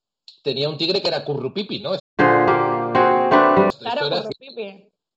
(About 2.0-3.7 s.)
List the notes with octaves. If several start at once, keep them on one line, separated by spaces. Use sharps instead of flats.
A#2 D3 G#4 C5
A#3 G4
C4 F#4 G#4
A3 C4 D4 B4
G3